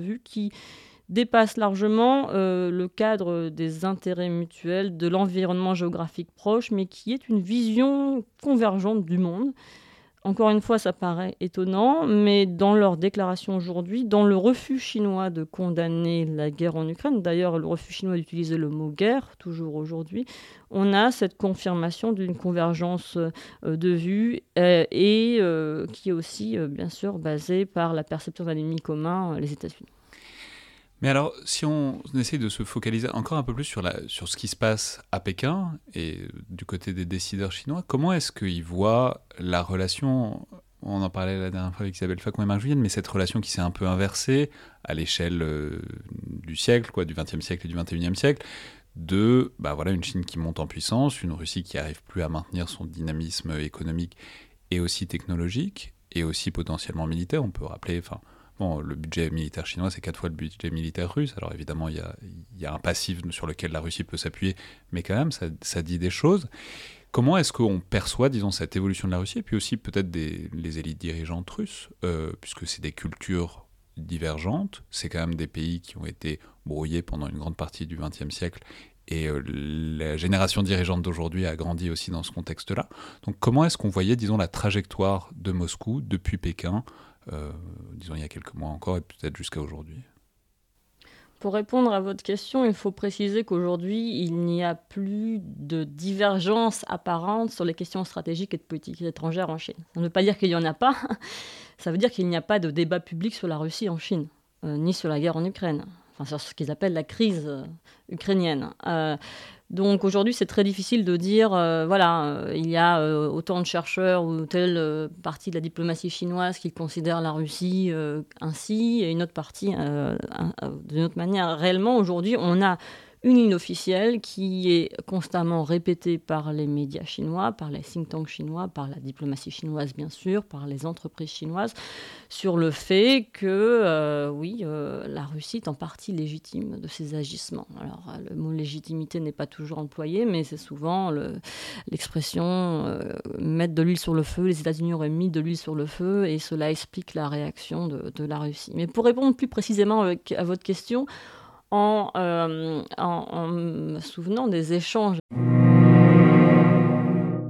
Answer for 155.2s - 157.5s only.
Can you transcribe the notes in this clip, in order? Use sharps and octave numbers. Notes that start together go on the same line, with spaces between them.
B2 D#3 F3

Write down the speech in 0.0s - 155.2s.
vues qui dépasse largement le cadre des intérêts mutuels, de l'environnement géographique proche, mais qui est une vision convergente du monde encore une fois, ça paraît étonnant, mais dans leur déclaration aujourd'hui, dans le refus chinois de condamner la guerre en Ukraine, d'ailleurs le refus chinois d'utiliser le mot guerre, toujours aujourd'hui, on a cette confirmation d'une convergence euh, de vues euh, et euh, qui est aussi, bien sûr, basée par la perception d'un ennemi commun, les États-Unis. Mais alors, si on essaie de se focaliser encore un peu plus sur, sur ce qui se passe à Pékin et du côté des décideurs chinois, comment est-ce qu'ils voient la relation on en parlait la dernière fois avec Isabelle Facon et Marc mais cette relation qui s'est un peu inversée à l'échelle euh, du siècle, quoi, du XXe siècle et du XXIe siècle, de bah voilà, une Chine qui monte en puissance, une Russie qui n'arrive plus à maintenir son dynamisme économique et aussi technologique, et aussi potentiellement militaire. On peut rappeler, enfin, le budget militaire chinois, c'est quatre fois le budget militaire russe. Alors évidemment, il y a, un passif sur lequel la Russie peut s'appuyer, mais quand même, ça, dit des choses. Comment est-ce qu'on perçoit, disons, cette évolution de la Russie, et puis aussi peut-être les élites dirigeantes russes, euh, puisque c'est des cultures divergentes, c'est quand même des pays qui ont été brouillés pendant une grande partie du XXe siècle, et euh, la génération dirigeante d'aujourd'hui a grandi aussi dans ce contexte-là. Donc comment est-ce qu'on voyait, disons, la trajectoire de Moscou depuis Pékin euh, disons il y a quelques mois encore et peut-être jusqu'à aujourd'hui? Pour répondre à votre question, il faut préciser qu'aujourd'hui, il n'y a plus de divergence apparente sur les questions stratégiques et de politique étrangère en Chine. Ça ne veut pas dire qu'il n'y en a pas, ça veut dire qu'il n'y a pas de débat public sur la Russie en Chine, euh, ni sur la guerre en Ukraine, sur ce qu'ils appellent la crise euh, ukrainienne. Donc aujourd'hui, c'est très difficile de dire, euh, voilà, euh, il y a euh, autant de chercheurs ou telle partie de la diplomatie chinoise qui considère la Russie ainsi, et une autre partie d'une autre manière. Réellement, aujourd'hui, on a une ligne officielle qui est constamment répétée par les médias chinois, par les think tanks chinois, par la diplomatie chinoise bien sûr, par les entreprises chinoises, sur le fait que euh, oui, euh, la Russie est en partie légitime de ses agissements. Alors euh, le mot légitimité n'est pas toujours employé, mais c'est souvent l'expression mettre de l'huile sur le feu. Les États-Unis auraient mis de l'huile sur le feu et cela explique la réaction de, de, la Russie. Mais pour répondre plus précisément à votre question, en, en, me souvenant des échanges